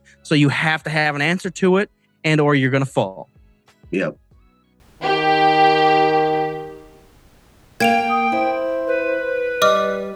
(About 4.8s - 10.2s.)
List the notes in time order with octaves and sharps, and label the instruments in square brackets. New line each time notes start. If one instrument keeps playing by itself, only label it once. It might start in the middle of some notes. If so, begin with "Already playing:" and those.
[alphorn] D#3 [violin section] G4
[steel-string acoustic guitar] A#3 [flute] F5 [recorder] G5 [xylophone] G#6 D7 F7
[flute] D#6
[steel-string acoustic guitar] E4 [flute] C5
[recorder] B4
[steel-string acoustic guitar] G3 [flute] D5 [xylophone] D#5 D6 F6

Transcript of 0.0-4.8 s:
So you have to have an answer to it, and or you're gonna fall. Yep.